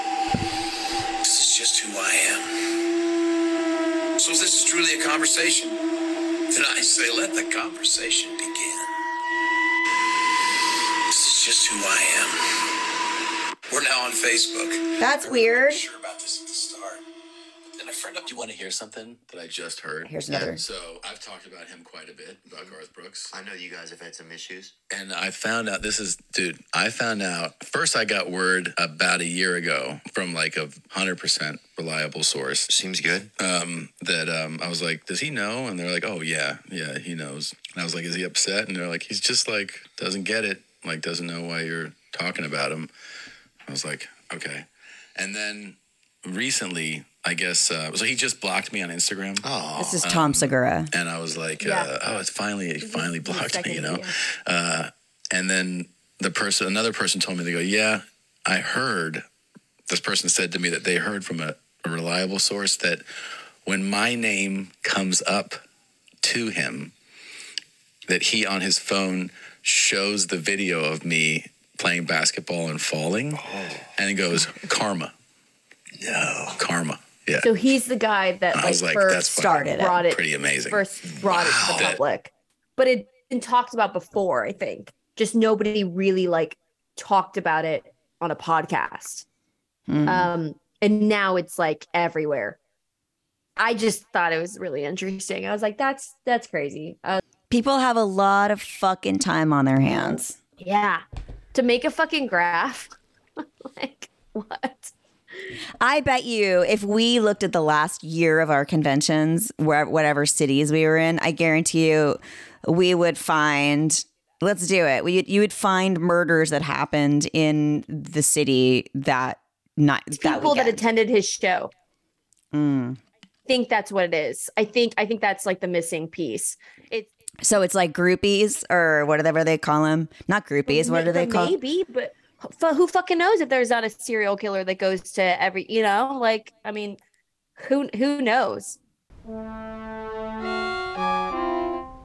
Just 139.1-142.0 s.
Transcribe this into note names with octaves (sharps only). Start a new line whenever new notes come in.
A3
F#4 F5
F#3 G#5 D6
C4 E4 F4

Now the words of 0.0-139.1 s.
This is just who I am. So if this is truly a conversation, then I say let the conversation begin. This is just who I am. We're now on Facebook. That's weird. You want to hear something that I just heard? Here's another. So I've talked about him quite a bit about Garth Brooks, I know you guys have had some issues. and I found out this is, dude. I found out first. I got word about a year ago from like a hundred percent reliable source Seems good. um, that um, I was like, "Does he know?" And they're like, "Oh yeah, yeah, he knows." And I was like, "Is he upset?" And they're like, "He's just like doesn't get it, like doesn't know why you're talking about him." I was like, "Okay." And then recently, I guess, uh, so he just blocked me on Instagram. Oh, This is Tom Segura. and I was like, Yeah. uh, "Oh, it's finally, it finally the blocked me," you know. video. Uh, and then the person, another person, told me they go, "Yeah, I heard." This person said to me that they heard from a, a reliable source that when my name comes up to him, that he on his phone shows the video of me playing basketball and falling, and he goes, "Karma." No, karma. Yeah. So he's the guy that I like was like, first that's started it. brought it pretty amazing. first brought it to the public. But it been talked about before, I think. Just nobody really like talked about it on a podcast. Hmm. Um, and now it's like everywhere. I just thought it was really interesting. I was like, that's that's crazy. Uh, People have a lot of fucking time on their hands. yeah. To make a fucking graph. like what? I bet you if we looked at the last year of our conventions, where whatever cities we were in, I guarantee you we would find let's do it. We you would find murders that happened in the city that not that People that weekend. attended his show. Mm. I think that's what it is. I think I think that's like the missing piece. It's So it's like groupies or whatever they call them. Not groupies. What do they call? Maybe, but who fucking knows if there's not a serial killer that goes to every, you know, like I mean, who who knows?